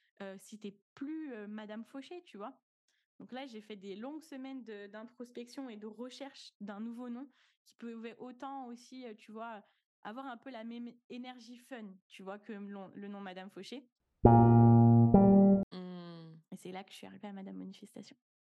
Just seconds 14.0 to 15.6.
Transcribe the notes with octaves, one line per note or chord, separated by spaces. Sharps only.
A#2
G3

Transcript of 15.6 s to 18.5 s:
Mmh. Et c'est là que je suis arrivée à Madame Manifestation.